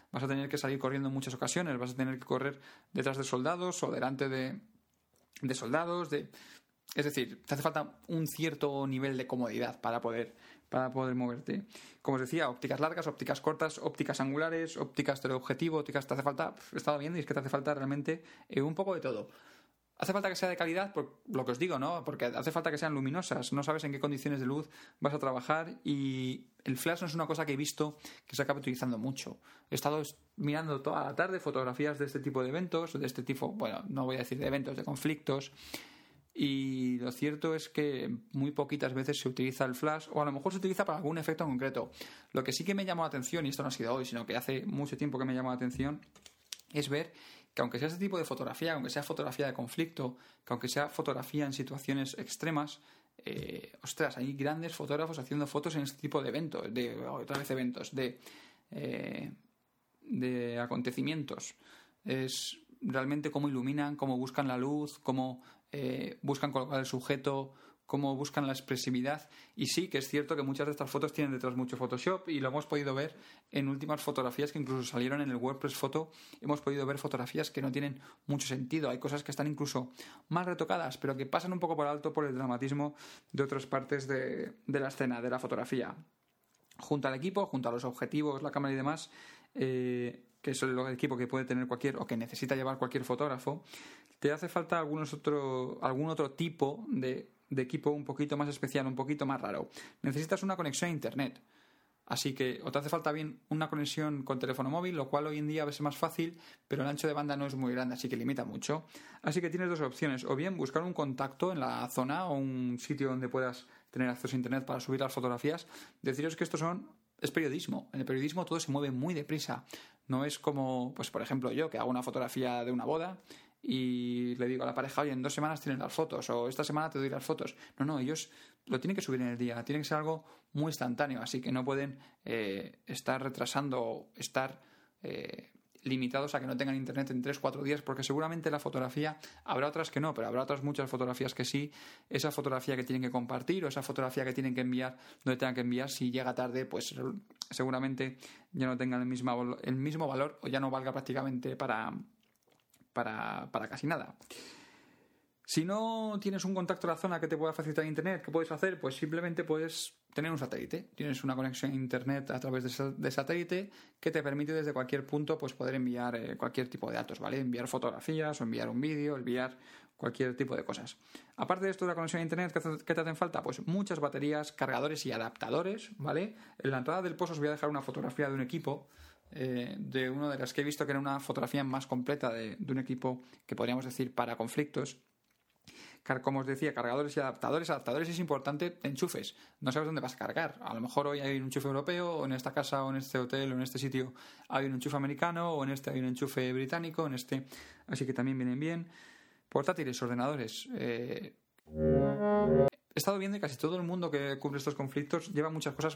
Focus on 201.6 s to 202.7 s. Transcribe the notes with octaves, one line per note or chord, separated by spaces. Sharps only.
D#2
C#3
G#3
G#3
D#2
C#3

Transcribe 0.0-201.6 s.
Vas a tener que salir corriendo en muchas ocasiones, vas a tener que correr detrás de soldados o delante de, de soldados, de, es decir, te hace falta un cierto nivel de comodidad para poder, para poder moverte. Como os decía, ópticas largas, ópticas cortas, ópticas angulares, ópticas teleobjetivo, ópticas te hace falta, he estado viendo y es que te hace falta realmente eh, un poco de todo. Hace falta que sea de calidad, por lo que os digo, ¿no? Porque hace falta que sean luminosas. No sabes en qué condiciones de luz vas a trabajar y el flash no es una cosa que he visto que se acabe utilizando mucho. He estado mirando toda la tarde fotografías de este tipo de eventos, de este tipo, bueno, no voy a decir de eventos, de conflictos. Y lo cierto es que muy poquitas veces se utiliza el flash, o a lo mejor se utiliza para algún efecto en concreto. Lo que sí que me llamó la atención, y esto no ha sido hoy, sino que hace mucho tiempo que me llamó la atención, es ver que aunque sea este tipo de fotografía, aunque sea fotografía de conflicto, que aunque sea fotografía en situaciones extremas, eh, ostras, hay grandes fotógrafos haciendo fotos en este tipo de eventos, de otra vez eventos, de, eh, de acontecimientos. Es realmente cómo iluminan, cómo buscan la luz, cómo eh, buscan colocar el sujeto, cómo buscan la expresividad. Y sí, que es cierto que muchas de estas fotos tienen detrás mucho Photoshop y lo hemos podido ver en últimas fotografías que incluso salieron en el WordPress Photo. Hemos podido ver fotografías que no tienen mucho sentido. Hay cosas que están incluso más retocadas, pero que pasan un poco por alto por el dramatismo de otras partes de, la escena, de la fotografía. Junto al equipo, junto a los objetivos, la cámara y demás, eh, que es el equipo que puede tener cualquier o que necesita llevar cualquier fotógrafo, te hace falta otro, algún otro tipo de, equipo un poquito más especial, un poquito más raro. Necesitas una conexión a Internet. Así que o te hace falta bien una conexión con teléfono móvil, lo cual hoy en día es más fácil, pero el ancho de banda no es muy grande, así que limita mucho. Así que tienes dos opciones, o bien buscar un contacto en la zona o un sitio donde puedas tener acceso a internet para subir las fotografías. Deciros que estos son es periodismo. En el periodismo todo se mueve muy deprisa. No es como, pues por ejemplo, yo que hago una fotografía de una boda y le digo a la pareja, oye, en dos semanas tienes las fotos o esta semana te doy las fotos. No, no, ellos lo tienen que subir en el día. Tiene que ser algo muy instantáneo, así que no pueden eh, estar retrasando o estar eh, limitados a que no tengan internet en 3-4 días, porque seguramente la fotografía habrá otras que no, pero habrá otras muchas fotografías que sí. Esa fotografía que tienen que compartir o esa fotografía que tienen que enviar donde tengan que enviar, si llega tarde, pues seguramente ya no tengan el mismo, el mismo valor o ya no valga prácticamente para, para, para casi nada. Si no tienes un contacto en la zona que te pueda facilitar internet, ¿qué puedes hacer? Pues simplemente puedes tener un satélite. Tienes una conexión a internet a través de, satélite que te permite desde cualquier punto pues poder enviar eh, cualquier tipo de datos, ¿vale? Enviar fotografías o enviar un vídeo, enviar cualquier tipo de cosas. Aparte de esto de la conexión a internet, ¿qué te hacen falta? Pues muchas baterías, cargadores y adaptadores, ¿vale? En la entrada del post os voy a dejar una fotografía de un equipo eh, de uno de las que he visto que era una fotografía más completa de, de un equipo que podríamos decir para conflictos como os decía, cargadores y adaptadores. Adaptadores es importante, enchufes. No sabes dónde vas a cargar. A lo mejor hoy hay un enchufe europeo, o en esta casa, o en este hotel, o en este sitio hay un enchufe americano, o en este hay un enchufe británico, en este. Así que también vienen bien. Portátiles, ordenadores. Eh,